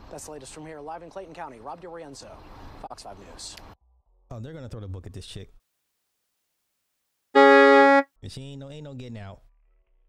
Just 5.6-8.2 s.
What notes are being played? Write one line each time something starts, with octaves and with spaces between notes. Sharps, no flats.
C#4 G#4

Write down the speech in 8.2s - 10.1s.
She ain't no ain't no getting out.